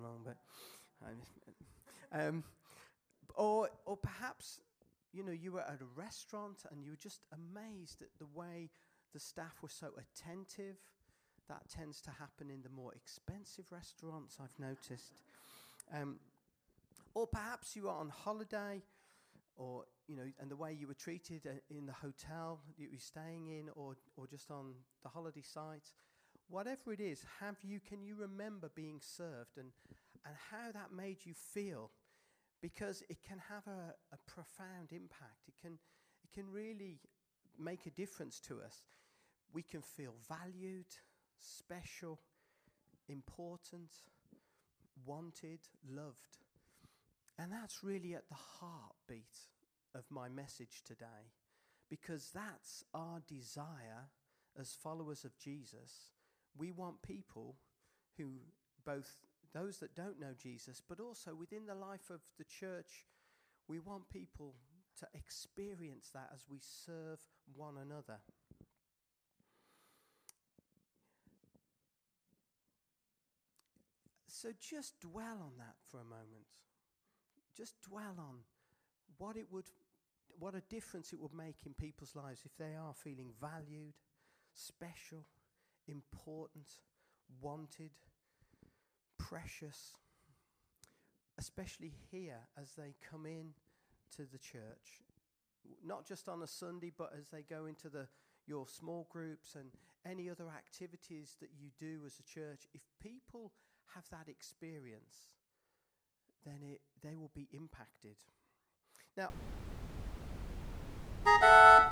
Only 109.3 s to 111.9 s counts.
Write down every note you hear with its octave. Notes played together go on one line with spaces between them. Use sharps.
G#4 A#5
A4 E5 F#5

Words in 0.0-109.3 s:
wrong, but. Um, or, or perhaps, you know, you were at a restaurant and you were just amazed at the way the staff were so attentive. That tends to happen in the more expensive restaurants, I've noticed. Um, or perhaps you were on holiday, or you know, and the way you were treated uh, in the hotel you were staying in, or or just on the holiday site whatever it is, have you, can you remember being served and, and how that made you feel? Because it can have a, a profound impact. It can, it can really make a difference to us. We can feel valued, special, important, wanted, loved. And that's really at the heartbeat of my message today, because that's our desire as followers of Jesus we want people who, both those that don't know Jesus, but also within the life of the church, we want people to experience that as we serve one another. So just dwell on that for a moment. Just dwell on what it would what a difference it would make in people's lives if they are feeling valued, special, important, wanted, precious, especially here as they come in to the church, not just on a Sunday, but as they go into the your small groups and any other activities that you do as a church, if people have that experience, then it, they will be impacted. Now,